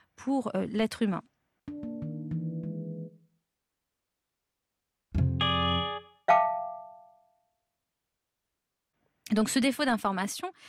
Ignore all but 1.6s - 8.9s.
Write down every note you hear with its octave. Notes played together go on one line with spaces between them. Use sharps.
D4
A#3
D#3
E3
G#3
F2 C3
G#4 D5
E5 F5 G5 A5 D6